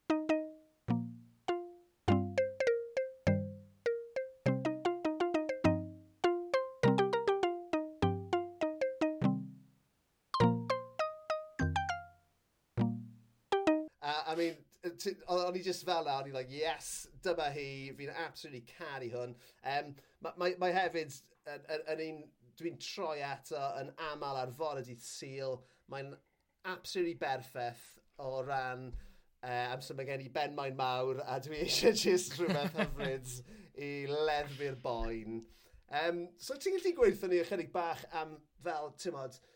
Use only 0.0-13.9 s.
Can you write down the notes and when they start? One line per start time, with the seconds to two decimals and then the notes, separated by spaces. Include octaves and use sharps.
0.10 D#4 D#5
0.29 D#4 D#5
0.88 A#2 F3 A#3
1.48 F4 F5
2.08 G2 G3 C4 F4 F5
2.38 C5
2.60 C5
2.67 A#4
2.97 C5
3.27 G2 D#3 G3 C5
3.86 A#4
4.16 C5
4.46 C3 G3 C4 C5
4.65 D#4 D#5
4.85 F4 F5
5.05 D#4 D#5
5.20 F4 F5
5.34 D#4 D#5
5.49 C5
5.64 G2 F3 C4 D#4 D#5
6.24 F4 F5
6.54 C5 C6
6.83 C3 G3 C4 A#4 A#5
6.98 G4 G5
7.13 A#4 A#5
7.28 G4 G5
7.43 F4 F5
7.73 D#4 D#5
8.02 G2 F3 C4 G4 G5
8.33 F4 F5
8.61 D#4 D#5
8.81 C5
9.01 D#4 D#5
9.22 C3 D#3 G3 C4
10.34 C6
10.40 A#2 F3 A#3 A#4 A#5
10.70 C5 C6
10.99 D#5 D#6
11.30 D#5 D#6
11.59 F2 D#3 C4 G6
11.76 G5 G6
11.89 F5 F6
12.78 A#2 G3 A#3
13.52 G4 G5
13.67 D#4 D#5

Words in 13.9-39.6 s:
Uh, I mean, o'n i just fel na, o'n i like, yes, dyma hi, fi'n absolutely caru hwn. Um, mae, mae, mae hefyd yn, yn, yn un dwi'n troi eto yn aml ar fod y dydd syl. Mae'n absolutely berffeth o ran uh, amser mae gen i ben mae'n mawr a dwi eisiau jyst rhywbeth hyfryd i leddfu'r boen. Um, so ti'n gallu gweithio ni ychydig bach am fel, ti'n modd,